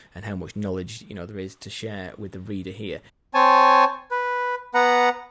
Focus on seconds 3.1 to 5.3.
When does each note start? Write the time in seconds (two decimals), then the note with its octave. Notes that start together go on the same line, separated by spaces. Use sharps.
3.34 C4 C#5 G#5 A5
4.11 B4
4.74 B3 B4 F#5 A#5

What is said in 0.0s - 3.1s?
and how much knowledge you know there is to share with the reader here.